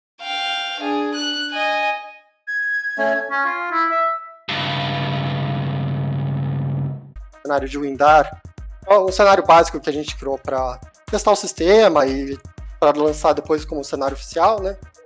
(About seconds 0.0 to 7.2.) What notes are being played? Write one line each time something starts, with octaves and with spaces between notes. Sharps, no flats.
F5 G5
D4 G#4
F#6
D#5 G#5
G#6
A3 C#4
C#4
F4
E4
E5
C#2 G2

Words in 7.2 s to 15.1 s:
cenário de Windar, é um cenário básico que a gente criou para testar o sistema e para lançar depois como cenário oficial, né?